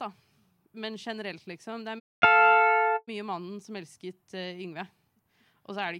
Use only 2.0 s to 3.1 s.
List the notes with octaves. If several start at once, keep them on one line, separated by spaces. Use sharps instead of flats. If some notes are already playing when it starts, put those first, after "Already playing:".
A4 F5